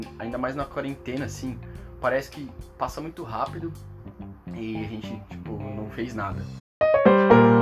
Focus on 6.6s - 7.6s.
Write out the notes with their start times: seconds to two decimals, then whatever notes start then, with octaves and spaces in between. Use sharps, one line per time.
6.81 D#5
6.94 C#5
7.05 G3 C5
7.30 A#2 A#4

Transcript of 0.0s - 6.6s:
ainda mais na quarentena, assim, parece que passa muito rápido e a gente, tipo, não fez nada.